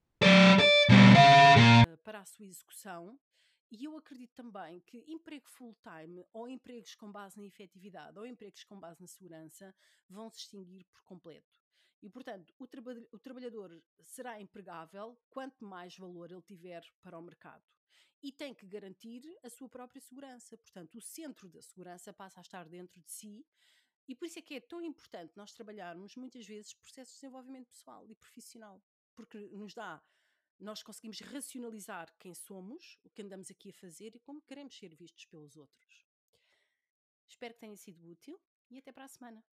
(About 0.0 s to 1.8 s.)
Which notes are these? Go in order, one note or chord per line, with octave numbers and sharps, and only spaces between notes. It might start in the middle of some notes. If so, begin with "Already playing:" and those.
F#3 D5
D5
B2 G3
G#4 F5
A#2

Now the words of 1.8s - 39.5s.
para a sua execução. E eu acredito também que emprego full-time, ou empregos com base na efetividade, ou empregos com base na segurança, vão se extinguir por completo. E, portanto, o, traba o trabalhador será empregável quanto mais valor ele tiver para o mercado. E tem que garantir a sua própria segurança. Portanto, o centro da segurança passa a estar dentro de si. E por isso é que é tão importante nós trabalharmos muitas vezes processos de desenvolvimento pessoal e profissional, porque nos dá, nós conseguimos racionalizar quem somos, o que andamos aqui a fazer e como queremos ser vistos pelos outros. Espero que tenha sido útil e até para a semana.